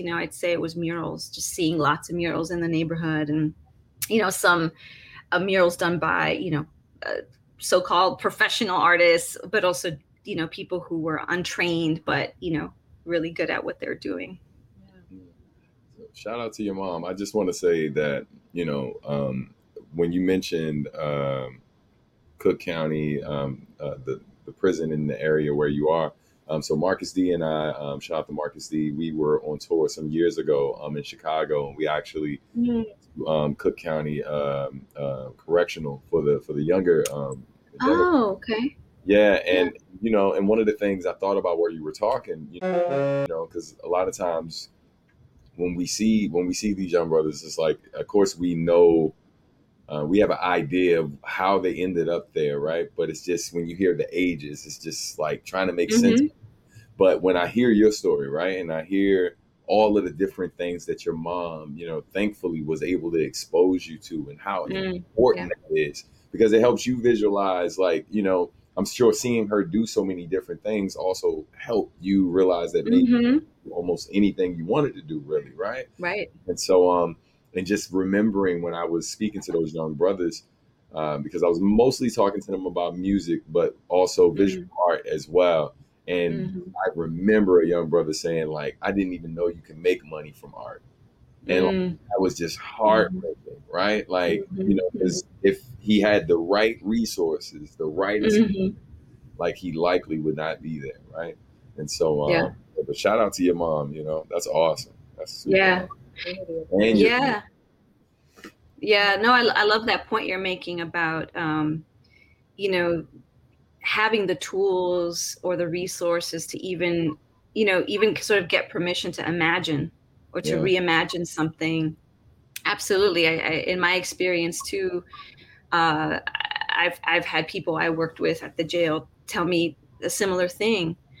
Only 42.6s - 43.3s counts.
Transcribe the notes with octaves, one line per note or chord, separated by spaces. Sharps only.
F#3
F3
C#3